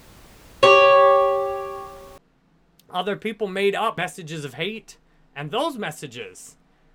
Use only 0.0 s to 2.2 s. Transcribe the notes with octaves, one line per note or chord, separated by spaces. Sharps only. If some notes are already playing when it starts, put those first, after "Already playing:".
G4 C#5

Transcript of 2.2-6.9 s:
Other people made up messages of hate, and those messages